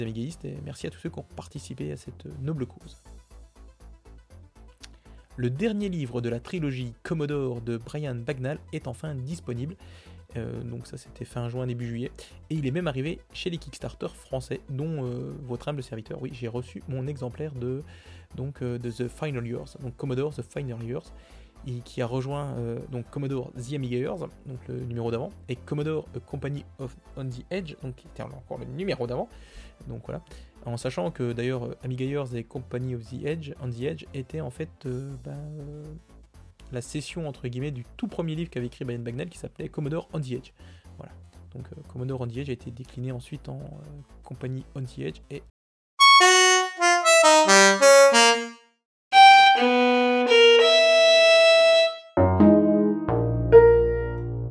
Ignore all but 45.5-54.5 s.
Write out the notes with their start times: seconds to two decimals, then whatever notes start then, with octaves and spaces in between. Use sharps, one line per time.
46.00 C#6
46.20 F#4
46.80 F4
47.04 E5
47.23 D#4
47.47 G3
47.81 C#4
48.13 A#3
49.13 G5
49.57 B3
50.28 A#4
50.62 E5
52.17 F#2
52.40 E3 G#3 D#4
53.08 A#1
53.52 A#4